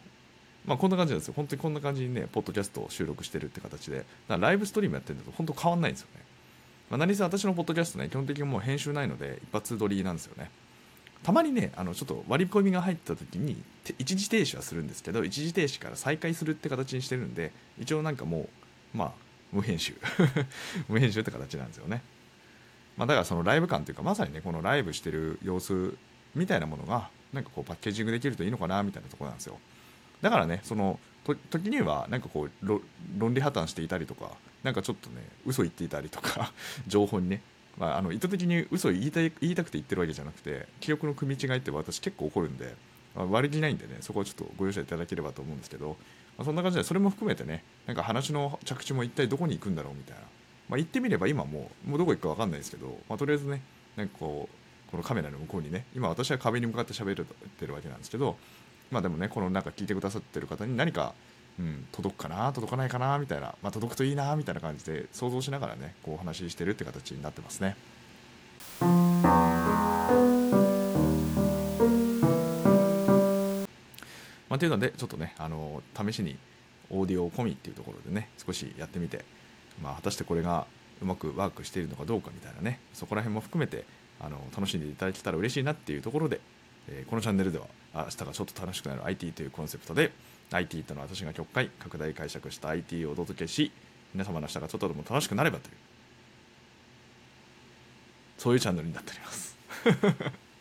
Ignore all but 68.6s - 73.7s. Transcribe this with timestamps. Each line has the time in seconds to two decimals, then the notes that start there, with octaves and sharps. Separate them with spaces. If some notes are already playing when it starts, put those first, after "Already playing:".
68.81 F3
69.24 E2
69.66 G#3
70.09 B3
70.52 G3
70.95 D#2
71.37 G3
71.80 A#3
72.23 E3
72.65 G3
73.08 G3